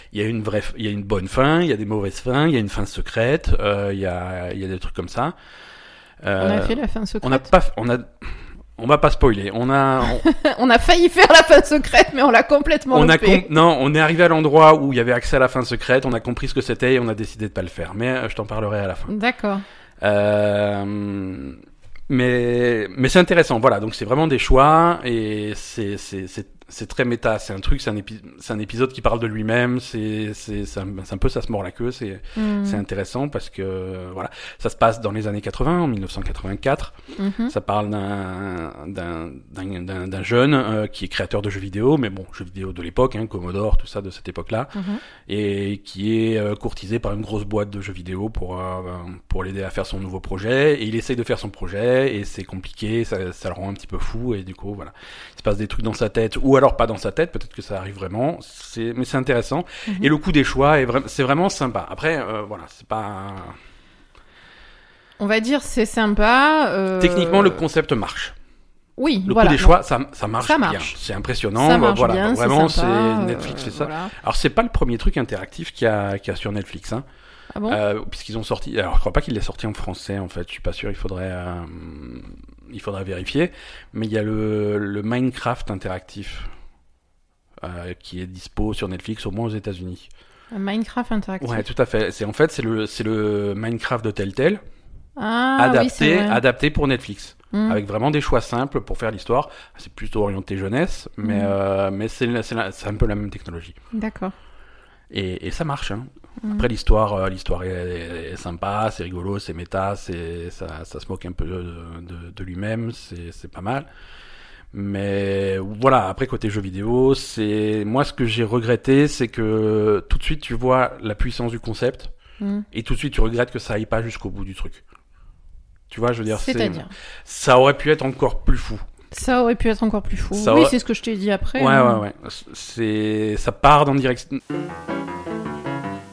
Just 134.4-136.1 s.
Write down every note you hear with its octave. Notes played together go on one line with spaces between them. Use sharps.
D3 F3
E2
E3 G3 C#4
F2
E3 A3
D2
C#3 E3
G2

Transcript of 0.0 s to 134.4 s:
il y a une vraie il y a une bonne fin il y a des mauvaises fins il y a une fin secrète euh, il y a il y a des trucs comme ça On Euh, a fait la fin secrète. on n'a pas, on a, on va pas spoiler. On a, on... a failli faire la fin secrète, mais on l'a complètement on A Non, on est arrivé à l'endroit où il y avait accès à la fin secrète. On a compris ce que c'était et on a décidé de pas le faire. Mais euh, je t'en parlerai à la fin. D'accord. Euh... Mais mais c'est intéressant. Voilà. Donc c'est vraiment des choix et c'est c'est c'est très méta. C'est un truc, c'est un, épisode qui parle de lui-même. C'est c'est un, un, peu ça se mord la queue. C'est mm. c'est intéressant parce que voilà, ça se passe dans les années 80, en 1984. Mm-hmm. Ça parle d'un d'un d'un jeune euh, qui est créateur de jeux vidéo, mais bon, jeux vidéo de l'époque, hein, Commodore, tout ça de cette époque-là, mm-hmm. et qui est euh, courtisé par une grosse boîte de jeux vidéo pour euh, pour l'aider à faire son nouveau projet. Et il essaye de faire son projet et c'est compliqué, ça, ça le rend un petit peu fou et du coup voilà, il se passe des trucs dans sa tête ou alors pas dans sa tête, peut-être que ça arrive vraiment, c'est, mais c'est intéressant. Mhm. Et le coup des choix, est c'est vraiment sympa. Après, euh, voilà, c'est pas... On va dire c'est sympa. Euh, Techniquement, le concept marche. Oui, le coup des choix, ça, ça, marche bien. C'est impressionnant. Ça marche voilà, bien, vraiment, c'est Netflix fait ça. Alors, c'est pas le premier truc interactif qu'il y qu'il y a sur Netflix. Hein. Ah bon? Euh, puisqu'ils ont sorti. Alors, je crois pas qu'il l'ait sorti en français. En fait, je suis pas sûr. Il faudrait il faudra vérifier. Mais il y a le, le Minecraft interactif euh, qui est dispo sur Netflix, au moins aux États-Unis. Minecraft interactif. Ouais, tout à fait. C'est en fait c'est le c'est le Minecraft de Telltale. Ah, adapté adapté pour Netflix. Hmm. Avec vraiment des choix simples pour faire l'histoire. C'est plutôt orienté jeunesse, mais, hmm. euh, mais c'est un peu la même technologie. D'accord. Et, et, ça marche. Hein. Après l'histoire, euh, l'histoire est, sympa, c'est rigolo, c'est méta, c'est ça, ça se moque un peu de, de, de lui-même, c'est pas mal. Mais voilà, après côté jeu vidéo, c'est moi ce que j'ai regretté, c'est que tout de suite tu vois la puissance du concept hmm. et tout de suite tu regrettes que ça aille pas jusqu'au bout du truc. Tu vois, je veux dire, c'est ça aurait pu être encore plus fou. Ça aurait pu être encore plus fou. oui, c'est ce que je t'ai dit après. Ouais, hein. ouais, ouais. C'est ça part dans, direct...